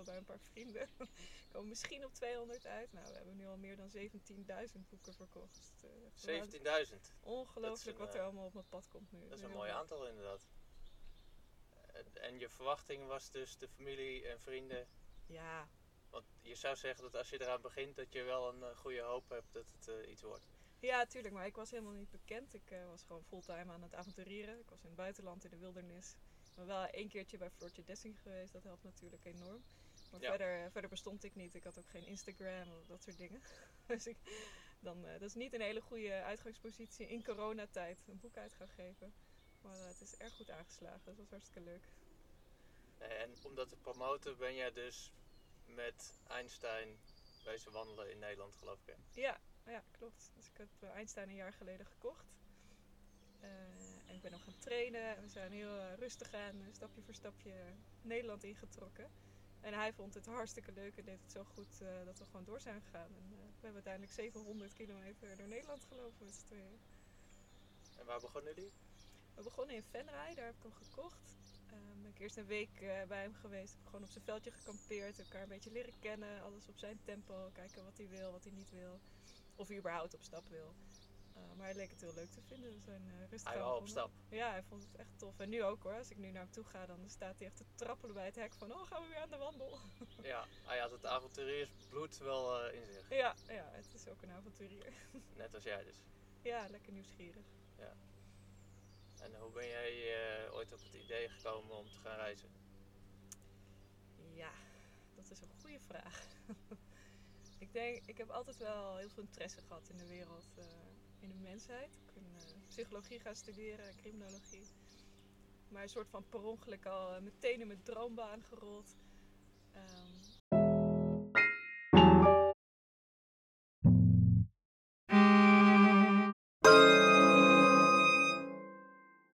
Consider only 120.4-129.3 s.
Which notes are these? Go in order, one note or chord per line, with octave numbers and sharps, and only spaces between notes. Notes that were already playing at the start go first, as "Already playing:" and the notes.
E1 E5
F6 A#6 C7 D#7
E2 F#3 G3 G#5 A5 F7
G4 D5 G#5 D6
F1 A2 F3 B3
G#3 G4
E3 G3 C#4 A4 C5 D#5 D#6 F6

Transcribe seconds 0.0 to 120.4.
bij een paar vrienden. We komen misschien op 200 uit. Nou, we hebben nu al meer dan 17.000 boeken verkocht. Dus, eh, echt 17.000. Ongelooflijk een, wat er allemaal op mijn pad komt nu. Dat is een mooi aantal inderdaad. En- En je verwachting was dus de familie en vrienden. Ja, Want je zou zeggen dat als je eraan begint, dat je wel een eh, goede hoop hebt dat het eh, iets wordt. Ja, tuurlijk, maar ik was helemaal niet bekend. Ik eh, was gewoon fulltime aan het avonturieren. Ik was in het buitenland, in de wildernis. Ik ben wel één keertje bij Floortje Dessing geweest, dat helpt natuurlijk enorm. Maar Ja. verder, verder bestond ik niet. Ik had ook geen Instagram of dat soort dingen. dus ik, dan, dat is niet een hele goede uitgangspositie in coronatijd een boek uit gaan geven. Maar het is erg goed aangeslagen, dus dat was hartstikke leuk. En om dat te promoten ben jij dus met Einstein wezen wandelen in Nederland geloof ik. hè? Ja, ja klopt. Dus ik heb eh, Einstein een jaar geleden gekocht. Eh, en ik ben nog gaan trainen. En we zijn heel eh, rustig aan, stapje voor stapje Nederland ingetrokken. En hij vond het hartstikke leuk en deed het zo goed dat we gewoon door zijn gegaan. En we hebben uiteindelijk 700 kilometer door Nederland gelopen met z'n tweeën. En waar begonnen jullie? We begonnen in Venray, daar heb ik hem gekocht. Eh, ben ik eerst een week eh, bij hem geweest. Heb gewoon op zijn veldje gekampeerd, elkaar een beetje leren kennen. Alles op zijn tempo, kijken wat hij wil, wat hij niet wil. Of hij überhaupt op stap wil. Eh, maar hij leek het heel leuk te vinden. We zijn eh, rustig Hij wou op stap. Ja, hij vond het echt tof. En nu ook hoor. Als ik nu naar hem toe ga, dan staat hij echt te trappelen bij het hek van... Oh, gaan we weer aan de wandel? Ja, hij had het avonturiersbloed wel in zich. ja, ja, het is ook een avonturier. Net als jij dus. ja, lekker nieuwsgierig. En hoe ben jij eh, ooit op het idee gekomen om te gaan reizen? Ja, dat is een goede vraag. ik denk, ik heb altijd wel heel veel interesse gehad in de wereld, eh, in de mensheid. Ik ben eh, psychologie gaan studeren, criminologie. Maar een soort van per ongeluk al meteen in mijn droombaan gerold. Ehm,